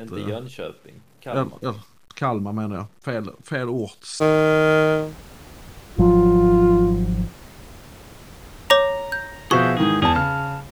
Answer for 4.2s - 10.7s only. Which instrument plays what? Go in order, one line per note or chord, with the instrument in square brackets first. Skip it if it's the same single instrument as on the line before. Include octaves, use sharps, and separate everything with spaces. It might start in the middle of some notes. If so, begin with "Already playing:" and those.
[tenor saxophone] D#3
[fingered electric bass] G#1 F3 F#3 [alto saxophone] F4
[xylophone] C#5 D6 F7 [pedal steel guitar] A#5
[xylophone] G6
[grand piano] B2 F3 F#4 [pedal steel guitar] G#4 E5 G6 [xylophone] C#6
[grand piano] G#2 D#3 E3 [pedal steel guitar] G#4
[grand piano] E2 A5 [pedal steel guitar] G#4
[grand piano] C#3 [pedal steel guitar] A5 F6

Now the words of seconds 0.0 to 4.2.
Inte eh, Jönköping, Kalmar. Ja, Kalmar menar jag. Fel, fel ort,